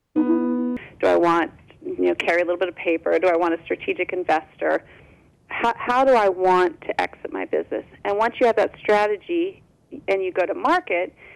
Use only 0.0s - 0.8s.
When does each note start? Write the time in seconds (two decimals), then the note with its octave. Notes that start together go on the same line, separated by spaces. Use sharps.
0.16 B3 D#4
0.28 E4